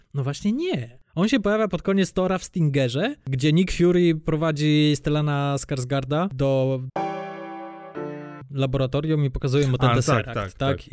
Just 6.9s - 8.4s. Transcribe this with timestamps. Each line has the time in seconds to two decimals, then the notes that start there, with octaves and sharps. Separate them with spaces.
6.96 E3 G3 C#5 G5
7.95 D3 F3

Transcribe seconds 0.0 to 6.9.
No właśnie nie. On się pojawia pod koniec Tora w Stingerze, gdzie Nick Fury prowadzi Stellana Skarsgarda do